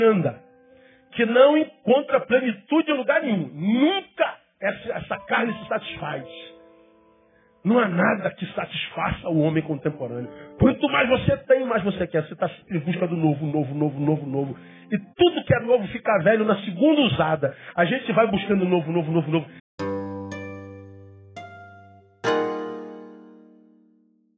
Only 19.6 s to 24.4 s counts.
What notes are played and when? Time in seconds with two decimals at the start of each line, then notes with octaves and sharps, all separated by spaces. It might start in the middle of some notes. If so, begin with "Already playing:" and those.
19.79 G2
20.31 D5
21.36 F5
22.24 G3 A#3 D#4 F4 G#4 F#5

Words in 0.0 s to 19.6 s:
anda. Que não encontra plenitude em lugar nenhum. Nunca essa carne se satisfaz. Não há nada que satisfaça o homem contemporâneo. Quanto mais você tem, mais você quer. Você está em busca do novo, novo, novo, novo, novo. E tudo que é novo fica velho na segunda usada. A gente vai buscando novo, novo, novo, novo.